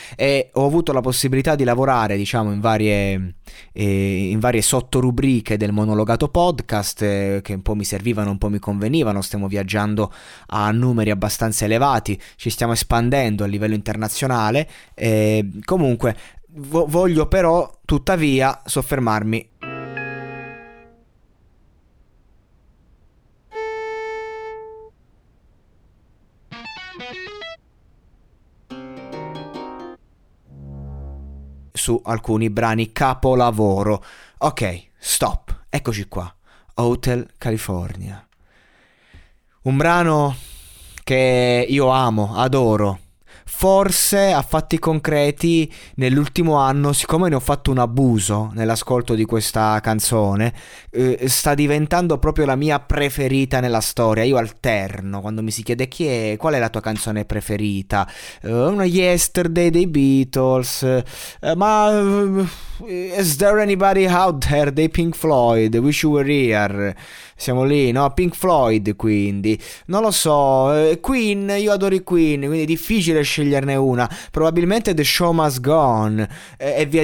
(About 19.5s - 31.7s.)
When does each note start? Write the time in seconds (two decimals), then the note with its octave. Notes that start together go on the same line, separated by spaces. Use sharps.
19.63 C3 A#3 E4 G#4
19.97 G#5
23.53 A4
26.53 A#3
26.66 A5
26.77 F#4
27.00 B3
27.13 F#4
27.27 G#4
27.41 E5
28.70 C3 C4 C#4
28.96 G3 A#4
29.12 D#3 F#4 A#4
29.35 D4 G4 G#5
29.54 C4 D#4 F#4 A#4
29.79 F4
30.46 C#2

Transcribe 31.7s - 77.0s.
su alcuni brani capolavoro. Ok, stop, eccoci qua. Hotel California. Un brano che io amo, adoro forse a fatti concreti nell'ultimo anno, siccome ne ho fatto un abuso nell'ascolto di questa canzone, eh, sta diventando proprio la mia preferita nella storia. Io alterno quando mi si chiede chi è, qual è la tua canzone preferita. Uh, una Yesterday dei Beatles, uh, ma uh, is there anybody out there dei Pink Floyd? Wish you were here. Siamo lì, no? Pink Floyd quindi. Non lo so, Queen, io adoro i Queen, quindi è difficile sceglierne una. Probabilmente The Show Must Go On eh, e via